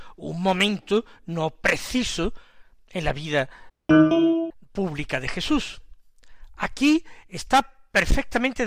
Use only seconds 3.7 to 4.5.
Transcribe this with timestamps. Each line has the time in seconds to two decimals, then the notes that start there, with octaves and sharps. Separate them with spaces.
3.89 D#3 D#4
4.11 E4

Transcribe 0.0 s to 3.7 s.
un momento no preciso en la vida